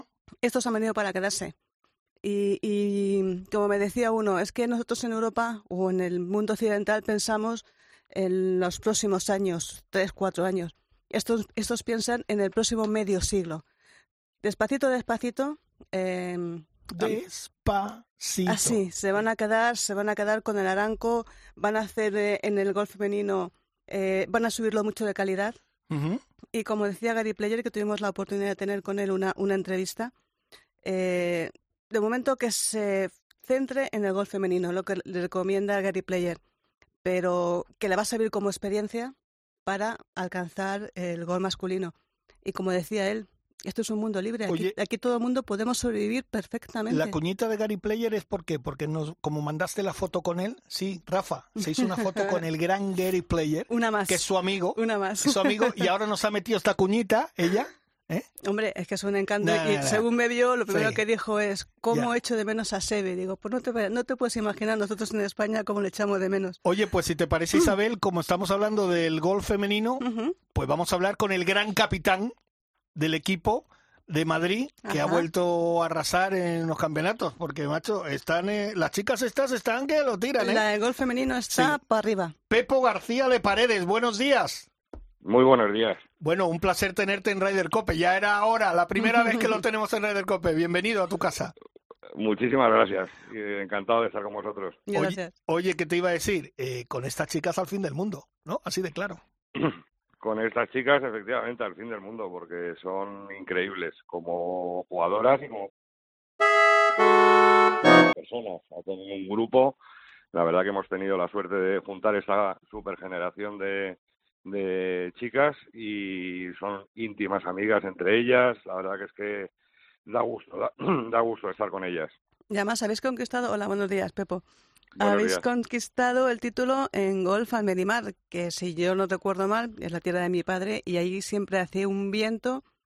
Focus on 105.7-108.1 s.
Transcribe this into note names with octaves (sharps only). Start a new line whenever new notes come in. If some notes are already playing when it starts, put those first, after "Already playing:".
G#4 E5
G#3 F#4 A4
C3 F3 B3 D#4 C#5 C#6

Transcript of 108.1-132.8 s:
personas. Ha tenido un grupo. La verdad que hemos tenido la suerte de juntar esta super generación de, de chicas y son íntimas amigas entre ellas. La verdad que es que da gusto, da, gusto estar con ellas. Y además habéis conquistado, hola, buenos días, Pepo. habéis conquistado el título en golf al Medimar, que si yo no recuerdo mal, es la tierra de mi padre, y ahí siempre hace un viento